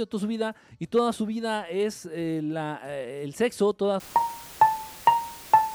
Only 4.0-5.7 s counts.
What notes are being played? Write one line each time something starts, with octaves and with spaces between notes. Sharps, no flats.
A#5
A5
A#5
A5